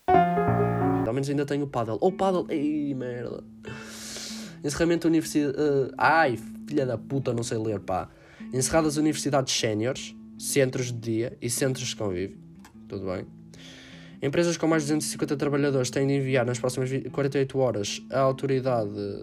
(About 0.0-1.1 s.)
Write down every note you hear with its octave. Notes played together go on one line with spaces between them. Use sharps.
F#4
F3 F4
G#4
A#1
G#4
C#3 F#4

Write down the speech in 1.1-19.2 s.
ao menos ainda tenho paddle. Ou paddle, ei, merda. Encerramento da universidade. Uh, ai, filha da puta, não sei ler, pá. Encerradas universidades séniores, centros de dia e centros de convívio. Tudo bem? Empresas com mais de 250 trabalhadores têm de enviar nas próximas 48 horas a autoridade,